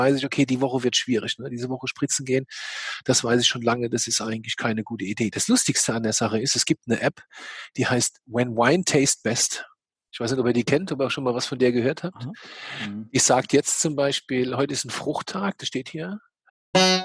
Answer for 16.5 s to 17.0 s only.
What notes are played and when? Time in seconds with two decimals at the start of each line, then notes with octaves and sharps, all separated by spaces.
16.75 F#3